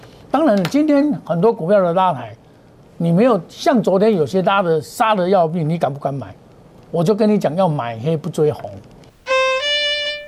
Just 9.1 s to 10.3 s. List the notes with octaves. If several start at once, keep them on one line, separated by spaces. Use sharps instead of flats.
C5
D5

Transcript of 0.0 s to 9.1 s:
当然，今天很多股票的拉抬，你没有像昨天有些拉的杀的要命，你敢不敢买？我就跟你讲，要买黑不追红，